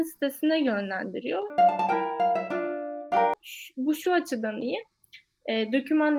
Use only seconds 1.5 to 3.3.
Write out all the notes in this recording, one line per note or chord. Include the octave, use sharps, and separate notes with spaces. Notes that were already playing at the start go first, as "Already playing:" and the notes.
Already playing: D4
F5
A5
A5
E4 A#4 G5
F5
E5
D4 F4
D4 G4 A#4 F5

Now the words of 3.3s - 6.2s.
Şu, bu şu açıdan iyi. E, doküman